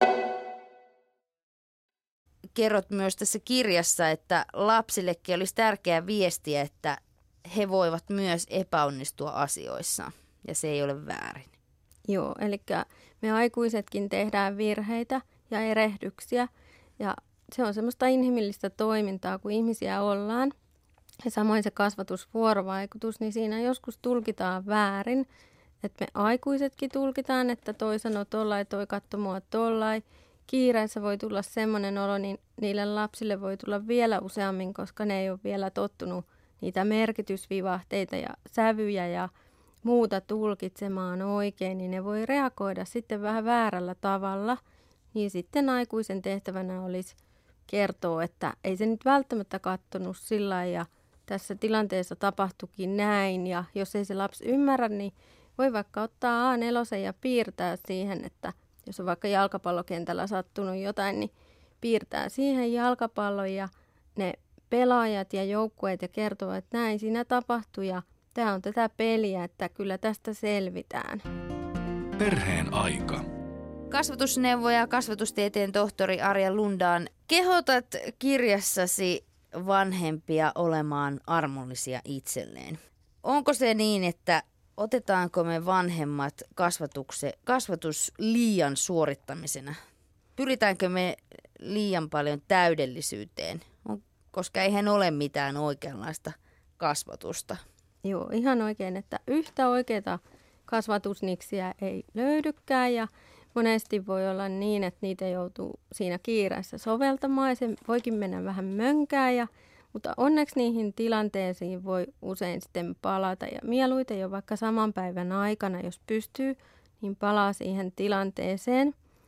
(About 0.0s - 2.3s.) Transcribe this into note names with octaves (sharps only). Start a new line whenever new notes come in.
B4 E5 F#5